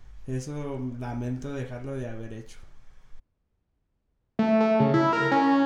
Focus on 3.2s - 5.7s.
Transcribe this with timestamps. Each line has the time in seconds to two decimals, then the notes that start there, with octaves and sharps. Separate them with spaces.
4.39 A3
4.60 A3
4.80 C#3
4.94 E4
5.13 A#4
5.32 C#4